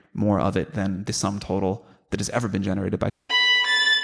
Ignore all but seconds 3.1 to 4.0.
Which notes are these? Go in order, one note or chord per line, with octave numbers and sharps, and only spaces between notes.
B5
A6